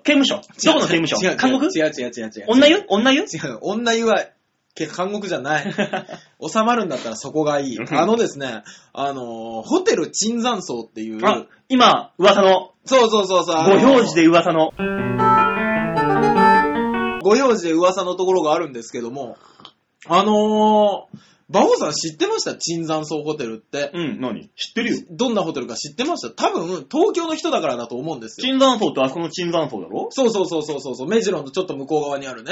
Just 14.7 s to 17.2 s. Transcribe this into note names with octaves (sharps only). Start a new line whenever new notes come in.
G3
B2
G3 A4
F4
A3
E3
D3 A4
G4
A#3
G#4
G3 A4
D4
A#3
F#4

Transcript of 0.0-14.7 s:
刑務所？どこの刑務所？違う違う韓国違う違う違う違う。女湯？女湯？違う、女湯は、け韓国じゃない。収まるんだったらそこがいい。あのですね、あのーホテル椿山荘っていう、あ、今、噂の、そうそうそうそう、あごのー表示で噂の。